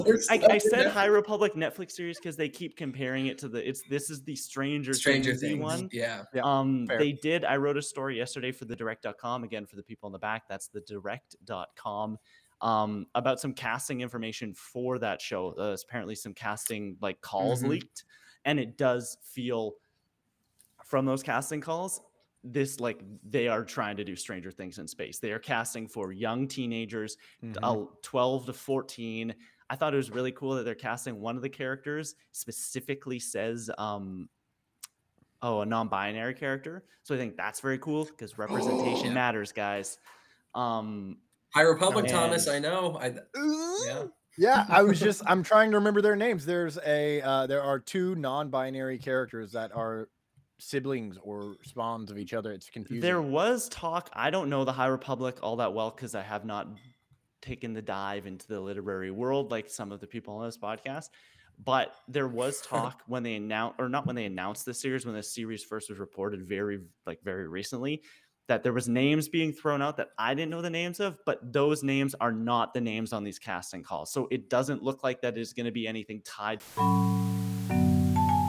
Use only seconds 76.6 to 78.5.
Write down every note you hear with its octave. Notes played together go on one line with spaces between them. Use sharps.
A2 F#3 C#4 B5
F#2 D3 F#3 B3
A5
G#5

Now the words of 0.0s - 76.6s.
no, I, I said High Republic Netflix series because they keep comparing it to the it's this is the Stranger Stranger Thingsy Things. one. Yeah. Yeah, um fair. they did I wrote a story yesterday for the direct.com again for the people in the back that's the direct.com um, about some casting information for that show. Uh, apparently, some casting like calls Mhm. leaked, and it does feel from those casting calls this like they are trying to do stranger things in space they are casting for young teenagers Mhm. uh, 12 to 14 i thought it was really cool that they're casting one of the characters specifically says um oh a non-binary character so i think that's very cool because representation Yeah. matters guys um High Republic, Thomas. I know. I yeah. Yeah, I was just I'm trying to remember their names. There's a uh, there are two non-binary characters that are siblings or spawns of each other. It's confusing. There was talk. I don't know the High Republic all that well because I have not taken the dive into the literary world like some of the people on this podcast. But there was talk when they announced, or not when they announced the series, when the series first was reported very, like very recently, that there was names being thrown out that I didn't know the names of, but those names are not the names on these casting calls. So it doesn't look like that is going to be anything tied